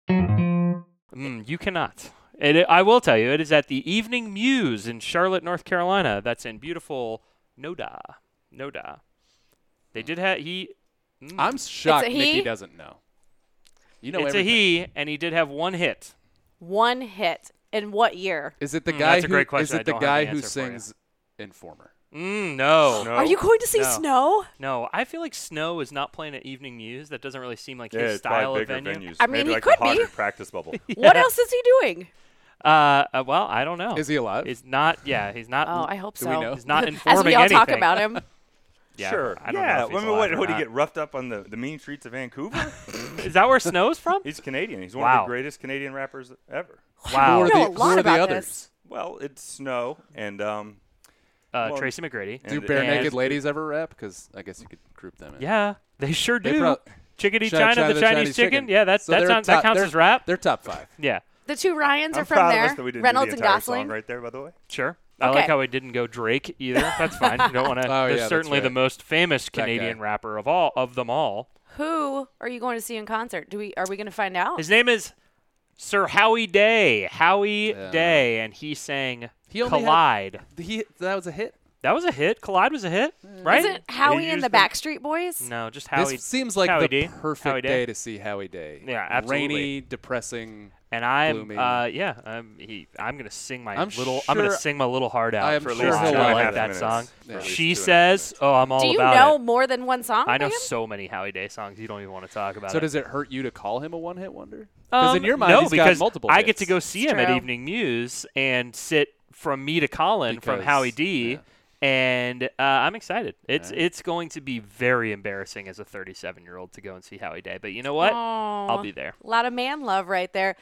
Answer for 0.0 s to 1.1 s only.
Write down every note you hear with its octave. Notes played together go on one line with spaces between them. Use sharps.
F#3
F2
G#2
F3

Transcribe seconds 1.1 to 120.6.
Mm, you cannot. It, I will tell you, it is at the Evening Muse in Charlotte, North Carolina. That's in beautiful NoDa. NoDa. They did have he. mm, I'm shocked he? Nikki doesn't know. You know it's everything. a he, and he did have one hit. One hit. In what year? Is it the Mm, guy that's a who great question. is it the guy the who answer for you. sings Informer? Mm, no. No. Are you going to see No. Snow? No, I feel like Snow is not playing at Evening Muse. That doesn't really seem like Yeah, his it's style of venue. venues. I mean, Maybe he like could a be. Hoggard practice bubble. What else is he doing? Uh, uh, well, I don't know. Is he alive? He's not. Yeah, he's not. Oh, I hope Do so. we know? He's not As we all anything. talk about him. Yeah, sure. I don't yeah. know if he's I mean, what, what did he get roughed up on the, the mean streets of Vancouver? Is that where Snow's from? He's Canadian. He's one Wow. of the greatest Canadian rappers ever. Wow. Who are the, who are the others? this. Well, it's Snow and um. Uh, Well, Tracy McGrady. Do Barenaked Ladies ever rap? Because I guess you could group them in. Yeah, they sure They do. prob- Chickadee China- China, the Chinese, chicken. Yeah, that's So that, they're sounds, that counts as rap. They're top five. Yeah, The two Ryans I'm are from proud there. of us that we didn't Reynolds do and the entire Gosling. song right there. By the way. sure. I like how he didn't go Drake either. That's fine. You don't want to. Oh, there's yeah, that's certainly the most famous. Canadian rapper of all of them all. Who are you going to see in concert? Do we? Are we going to find out? His name is Sir Howie Day. Howie Yeah. Day, and he sang He only had- He that was a hit. that was a hit. Collide was a hit, mm. right? Isn't Howie He and used the Backstreet Boys? no, just Howie. this seems like Howie the D. perfect Howie Day. day to see Howie Day. Yeah, absolutely. Rainy, depressing. And I'm, uh, yeah, I'm, he, I'm gonna sing my I'm little, I'm gonna sure- sing my little heart out I am for at sure least he'll. I like like that Minutes. song. Yeah. At least She two and a half says, minutes. "Oh, I'm all Do you about know it." more than one song? I know by him? so many Howie Day songs. You don't even want to talk about So it. does it hurt you to call him a one-hit wonder? Because Um, in your mind, no, he's because got multiple. I get to hits. go see him at true. Evening Muse and sit from me to Colin from Because- Howie D. yeah. And uh, I'm excited. It's right. it's going to be very embarrassing as a 37 year old to go and see Howie Day. But you know what? I'll be there. A lot of man love right there.